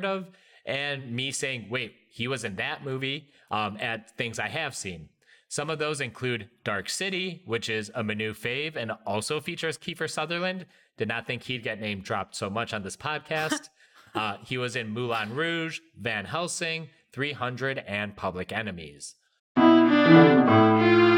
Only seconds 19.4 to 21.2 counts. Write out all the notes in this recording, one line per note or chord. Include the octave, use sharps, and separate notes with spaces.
B2 E4
D4
E3
D3
C3
B2
A2 E4
F4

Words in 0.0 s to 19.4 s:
of, and me saying, wait, he was in that movie, um, at things I have seen. Some of those include Dark City, which is a Manu fave and also features Kiefer Sutherland. Did not think he'd get name dropped so much on this podcast. uh, he was in Moulin Rouge, Van Helsing, 300, and Public Enemies.